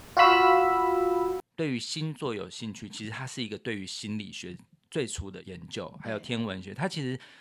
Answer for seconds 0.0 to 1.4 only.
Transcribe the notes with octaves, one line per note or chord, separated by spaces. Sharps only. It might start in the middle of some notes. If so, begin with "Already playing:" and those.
F4 F#4 F5 B5 E6